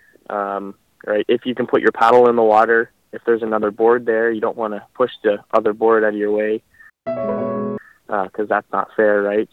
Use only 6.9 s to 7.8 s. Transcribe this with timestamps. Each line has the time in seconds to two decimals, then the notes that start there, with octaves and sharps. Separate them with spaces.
7.06 B2 E5
7.17 C#5
7.23 G#3
7.28 B4
7.38 B2 C#5
7.55 G#3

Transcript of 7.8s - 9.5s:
because uh, that's not fair, right?